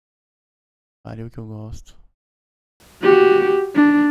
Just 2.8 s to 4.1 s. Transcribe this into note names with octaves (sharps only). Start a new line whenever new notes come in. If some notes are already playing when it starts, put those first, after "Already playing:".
F#4 G4
D4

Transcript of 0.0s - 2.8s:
Faria o que eu gosto.